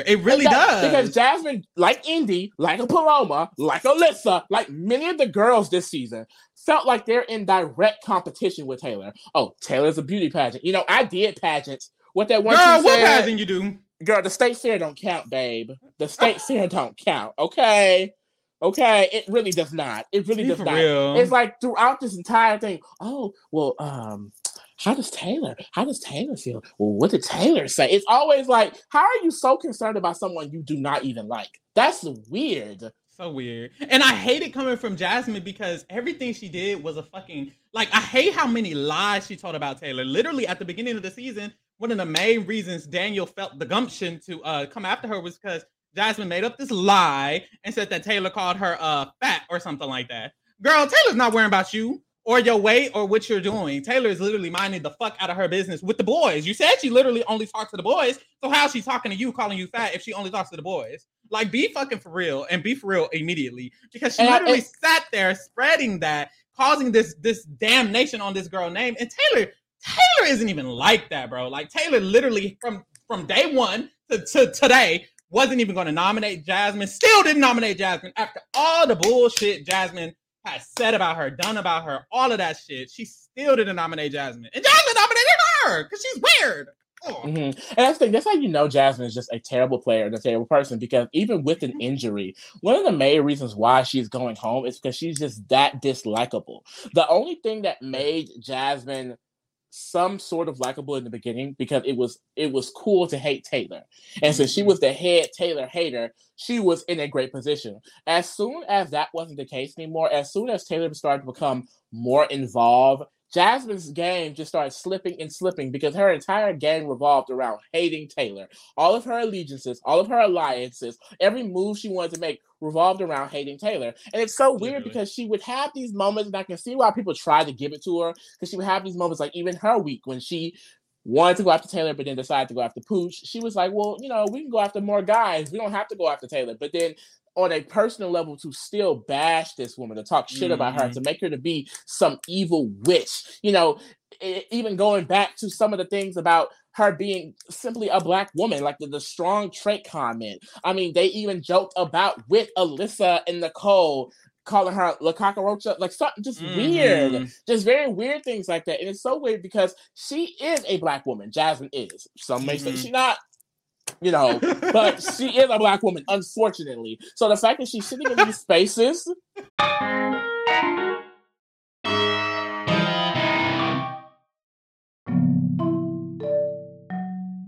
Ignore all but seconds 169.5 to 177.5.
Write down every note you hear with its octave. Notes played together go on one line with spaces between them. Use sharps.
D5 G#5 D6 D#6
G#3 C4
A#4
E4 D#5 F#5 A#5
D4 F4
G#3 F#4 A#4
G#2 G#3 E5
E3 F3 G3 A4 D#5
E4 G5
C3 E3 D#4
G5 C#6 D6
A2 C#3 F3 F#3 A#3 B3
E4 E5 C6
A4 D5
F#3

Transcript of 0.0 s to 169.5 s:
It really that- does. Because Jasmine, like Indy, like a Paloma, like Alyssa, like many of the girls this season, felt like they're in direct competition with Taylor. Oh, Taylor's a beauty pageant. You know, I did pageants. What that one Girl, what said- pageant you do? Girl, the state fair don't count, babe. The state fair don't count. Okay. Okay. It really does not. It really does not. real. It's like throughout this entire thing. Oh, well, um, how does Taylor? How does Taylor feel? Well, what did Taylor say? It's always like, how are you so concerned about someone you do not even like? That's weird. So weird. And I hate it coming from Jasmine because everything she did was a fucking like I hate how many lies she told about Taylor. Literally at the beginning of the season, one of the main reasons Daniel felt the gumption to uh come after her was because Jasmine made up this lie and said that Taylor called her uh fat or something like that. Girl, Taylor's not worrying about you or your weight or what you're doing. Taylor is literally minding the fuck out of her business with the boys. You said she literally only talks to the boys. So how's she talking to you, calling you fat if she only talks to the boys? Like, be fucking for real and be for real immediately because she And I- literally and- sat there spreading that, causing this this damnation on this girl name. And Taylor, Taylor isn't even like that, bro. Like Taylor, literally from from day one to, to today, wasn't even going to nominate Jasmine. Still didn't nominate Jasmine after all the bullshit Jasmine has said about her, done about her, all of that shit. She still didn't nominate Jasmine, and Jasmine nominated her because she's weird. Mhm. And that's the. That's how you know Jasmine is just a terrible player and a terrible person because even with an injury, one of the main reasons why she's going home is because she's just that dislikable. The only thing that made Jasmine some sort of likable in the beginning because it was it was cool to hate Taylor. And since she was the head Taylor hater, she was in a great position. As soon as that wasn't the case anymore, as soon as Taylor started to become more involved, Jasmine's game just started slipping and slipping because her entire game revolved around hating Taylor. All of her allegiances, all of her alliances, every move she wanted to make revolved around hating Taylor. And it's so weird because she would have these moments, and I can see why people tried to give it to her because she would have these moments like even her week when she wanted to go after Taylor, but then decided to go after Pooch. She was like, well, you know, we can go after more guys. We don't have to go after Taylor. But then on a personal level to still bash this woman, to talk shit mm-hmm. about her, mm-hmm. to make her to be some evil witch. You know, it, even going back to some of the things about her being simply a black woman, like the, the strong trait comment. I mean, they even joked about with Alyssa and Nicole calling her La Cockroach, like something just mm-hmm. weird, just very weird things like that. And it's so weird because she is a black woman. Jasmine is. Some may mm-hmm. say she's not you know, but she is a black woman, unfortunately. So the fact that she's sitting in these spaces